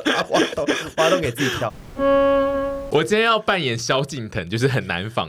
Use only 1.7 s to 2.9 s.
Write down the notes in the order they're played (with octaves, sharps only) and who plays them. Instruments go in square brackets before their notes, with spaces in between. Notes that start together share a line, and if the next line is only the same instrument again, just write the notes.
[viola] C#4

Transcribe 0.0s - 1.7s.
挖洞挖洞给自己跳。